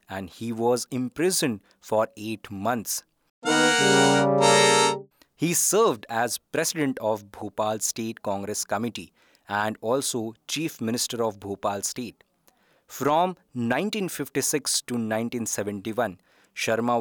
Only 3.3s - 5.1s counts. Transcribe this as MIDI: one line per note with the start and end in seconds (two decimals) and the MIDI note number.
3.45 3.68 51
3.45 4.21 58
3.45 3.68 59
3.45 4.21 70
3.45 4.21 78
3.80 4.99 49
3.80 4.99 55
4.41 4.89 58
4.41 4.89 69
4.41 4.89 82